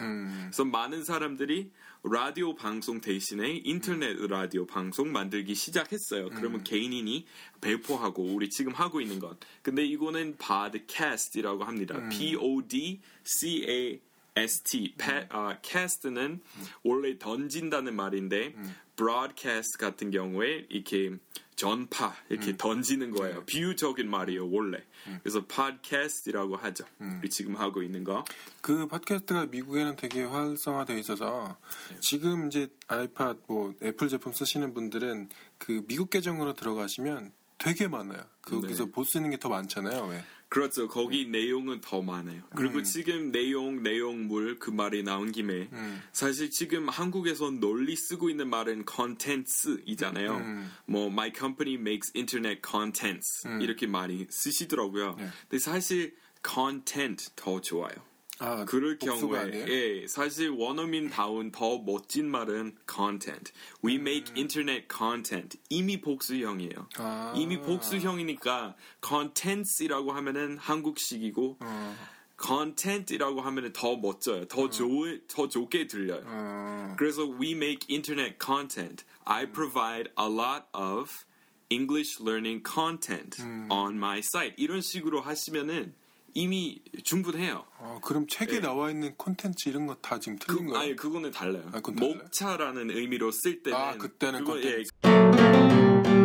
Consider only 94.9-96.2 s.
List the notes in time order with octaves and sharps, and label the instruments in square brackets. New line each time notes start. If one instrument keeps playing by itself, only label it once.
[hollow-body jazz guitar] A#2 F#3 A3
B3
A#2 F#3 A3 A#3
C4
C2 A#2 G3
A#2 G3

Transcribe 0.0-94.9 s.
음. 그래서 많은 사람들이 라디오 방송 대신에 인터넷 라디오 방송 만들기 시작했어요. 그러면 개인인이 배포하고 우리 지금 하고 있는 것. 근데 이거는 팟캐스트라고 합니다. P O D C A S T. 패, 아, 캐스트는 원래 던진다는 말인데 broadcast 같은 경우에 이렇게 전파 이렇게 던지는 거예요. 비유적인 말이에요 원래. 그래서 팟캐스트라고 하죠. 우리 지금 하고 있는 거. 그 팟캐스트가 미국에는 되게 활성화되어 있어서 지금 이제 아이팟 뭐 애플 제품 쓰시는 분들은 그 미국 계정으로 들어가시면 되게 많아요. 거기서 네. 볼수 있는 게 더 많잖아요. 왜? 그렇죠. 거기 내용은 더 많아요. 그리고 음. 지금 내용, 내용물 그 말이 나온 김에 음. 사실 지금 한국에서 널리 쓰고 있는 말은 content이잖아요. 음. 뭐 my company makes internet contents 음. 이렇게 많이 쓰시더라고요. 네. 근데 사실 content 더 좋아요. 아, 그럴 경우에? 예, 사실 원어민 다운 더 멋진 말은 content. We 음. make internet content. 이미 복수형이에요. 아. 이미 복수형이니까 contents이라고 하면은 한국식이고 어, content이라고 하면은 더 멋져요. 더 좋, 더 좋게 들려요. 어, 그래서 we make internet content. I provide a lot of English learning content on my site. 이런 식으로 하시면은 이미 충분해요. 어, 그럼 책에 예. 나와 있는 콘텐츠 이런 거 다 지금 틀린 그, 거예요? 아니 그거는 달라요. 아, 그건 달라요? 목차라는 의미로 쓸 때는 아, 그때는 그거, 예, content.